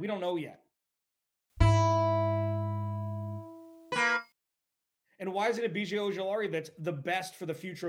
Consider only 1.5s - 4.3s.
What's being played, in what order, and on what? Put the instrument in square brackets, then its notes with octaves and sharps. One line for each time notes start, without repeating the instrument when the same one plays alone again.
[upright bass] G#2 [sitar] E4
[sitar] A#3 B4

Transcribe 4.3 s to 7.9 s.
And why is it BJ Ojulari that's the best for the future